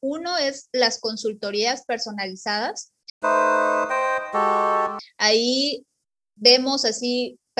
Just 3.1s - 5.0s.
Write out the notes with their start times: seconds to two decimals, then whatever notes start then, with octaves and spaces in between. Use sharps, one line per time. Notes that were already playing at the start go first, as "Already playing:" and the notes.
3.23 A3 D#4 B4 C5
3.90 C5 D#5 G5
4.34 G#3 F#4 G4 A4